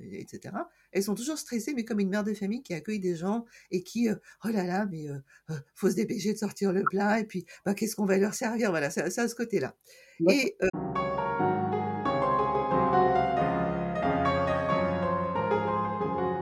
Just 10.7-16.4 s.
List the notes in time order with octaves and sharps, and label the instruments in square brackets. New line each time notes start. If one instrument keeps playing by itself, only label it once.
[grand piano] C#2 C3 D#3 F#3
C#5 C#6
A#4 A#5
G#2 D#3 F#3 F#4 F#5
G#4 G#5
C#2 C3 D#3 C#5 C#6
C5 C6
G#4 G#5
G#4 G#5
C#2 C3 F#3 C5 C6
F#4 F#5
F5
C#2 C#3 F3 D#5
D#5
F2 C#3 F3 F5
C#5 C#6
D#5 D#6
F#2 F3 C#5 C#6
C5 C6
G#2 F3 A#4 A#5
G#4 G#5
C5 C6
C5 C6
F#2 C#3 F3 G#4 G#5
F#4 F#5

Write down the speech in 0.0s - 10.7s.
etc. Elles sont toujours stressées, mais comme une mère de famille qui accueille des gens et qui, euh, oh là là, mais euh, faut se dépêcher de sortir le plat, et puis, bah, qu'est-ce qu'on va leur servir? Voilà, c'est à ce côté-là. Et